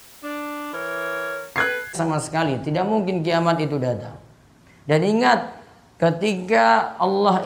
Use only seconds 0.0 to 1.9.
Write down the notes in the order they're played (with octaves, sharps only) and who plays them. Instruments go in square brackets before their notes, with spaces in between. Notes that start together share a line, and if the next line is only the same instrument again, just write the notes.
[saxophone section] D4
E3 A#4 C#5
[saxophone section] A4 B4 [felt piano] F#6 G#6 C7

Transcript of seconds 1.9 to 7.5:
sama sekali, tidak mungkin kiamat itu datang. Dan ingat, Ketika Allah